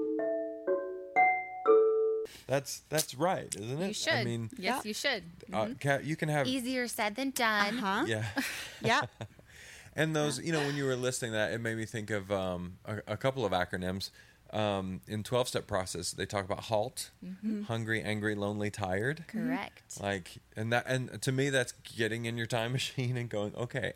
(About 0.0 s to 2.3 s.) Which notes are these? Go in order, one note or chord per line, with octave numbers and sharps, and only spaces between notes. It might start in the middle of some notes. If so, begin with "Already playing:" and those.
Already playing: D#4 A4
E5
F#4 C#5
F#5
E4 A4 C#5 E6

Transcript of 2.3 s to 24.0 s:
that's that's right, isn't it? You should. I mean, yes, Yeah. you should. uh, ca- you can have Easier said than done. huh? yeah. Yeah. And those, you know, when you were listing that, it made me think of um, a, a couple of acronyms. Um, in 12 step process, they talk about HALT, hungry, angry, lonely, tired. Correct. Like, and that, and to me, that's getting in your time machine and going, okay,